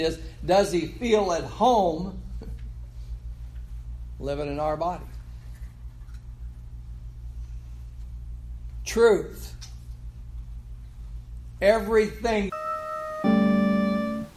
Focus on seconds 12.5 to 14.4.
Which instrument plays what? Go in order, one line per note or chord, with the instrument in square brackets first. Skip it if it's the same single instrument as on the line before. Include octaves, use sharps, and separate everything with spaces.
[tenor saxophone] D#5 [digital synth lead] E6
[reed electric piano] D2 A3 C#4 [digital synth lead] G3 [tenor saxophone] D5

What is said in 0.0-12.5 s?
is Does he feel at home living in our body? Truth. Everything